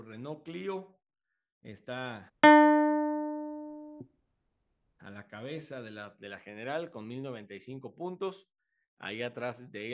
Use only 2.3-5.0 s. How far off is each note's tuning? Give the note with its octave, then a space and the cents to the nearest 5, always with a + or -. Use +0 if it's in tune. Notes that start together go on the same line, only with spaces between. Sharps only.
D4 +40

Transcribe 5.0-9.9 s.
a la cabeza de la, de la general con 1095 puntos. Ahí atrás de